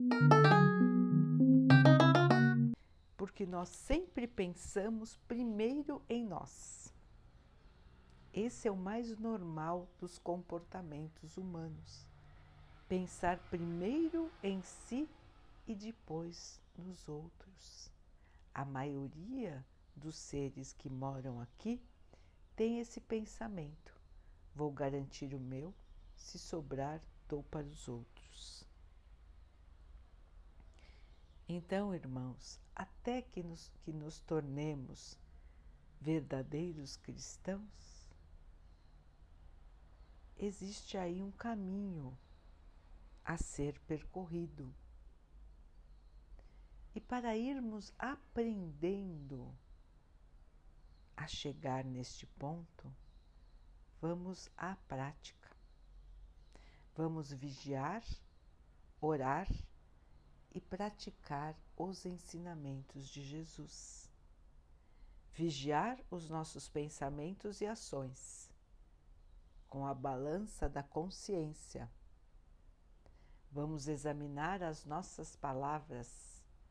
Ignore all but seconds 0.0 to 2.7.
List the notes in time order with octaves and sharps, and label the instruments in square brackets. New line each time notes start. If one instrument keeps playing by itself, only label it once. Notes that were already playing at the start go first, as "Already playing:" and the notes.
Already playing: [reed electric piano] B3
[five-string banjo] A#4
[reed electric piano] D3
[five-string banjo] A4
G4
[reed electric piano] F#3 [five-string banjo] G#4
[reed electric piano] B3
D#3
C4
[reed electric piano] C#3 [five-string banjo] G4
[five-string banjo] D#4
[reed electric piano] C#3 [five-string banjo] E4
[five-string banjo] F4
[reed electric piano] A#3 [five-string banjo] F#4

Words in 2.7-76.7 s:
porque nós sempre pensamos primeiro em nós. Esse é o mais normal dos comportamentos humanos. Pensar primeiro em si e depois nos outros. A maioria dos seres que moram aqui tem esse pensamento: vou garantir o meu, se sobrar, dou para os outros. Então, irmãos, até que nos, que nos tornemos verdadeiros cristãos, existe aí um caminho a ser percorrido. E para irmos aprendendo a chegar neste ponto, vamos à prática. Vamos vigiar, orar e praticar os ensinamentos de Jesus. Vigiar os nossos pensamentos e ações com a balança da consciência. Vamos examinar as nossas palavras,